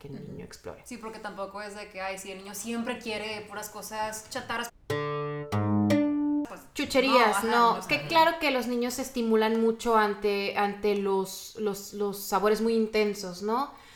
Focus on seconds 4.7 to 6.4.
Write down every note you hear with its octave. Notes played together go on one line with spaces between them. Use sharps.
D3
G#2
D4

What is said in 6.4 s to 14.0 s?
pues... Chucherías, no. que claro que los niños se estimulan mucho ante, ante los, los, los sabores muy intensos, ¿no?